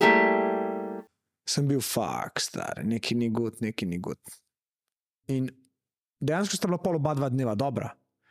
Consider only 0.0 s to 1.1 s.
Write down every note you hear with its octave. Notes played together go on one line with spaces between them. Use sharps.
G3 A3 A#3 E4 G4 G#4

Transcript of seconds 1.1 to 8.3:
sem bil fuk, star, neki ni gut, neki ni gut. In dejansko sta bila pol oba dva dneva dobra.